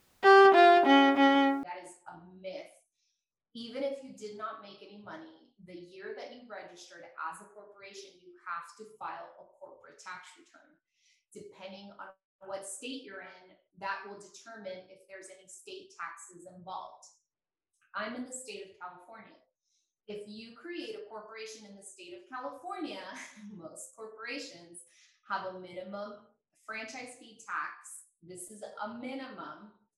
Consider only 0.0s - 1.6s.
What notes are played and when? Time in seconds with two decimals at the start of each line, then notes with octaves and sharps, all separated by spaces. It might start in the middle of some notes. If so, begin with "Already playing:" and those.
0.23 G4
0.55 F4
0.86 C#4
1.17 C#4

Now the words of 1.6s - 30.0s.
That is a myth. Even if you did not make any money, the year that you registered as a corporation, you have to file a corporate tax return. Depending on what state you're in, that will determine if there's any state taxes involved. I'm in the state of California if you create a corporation in the state of California, most corporations have a minimum franchise fee tax. This is a minimum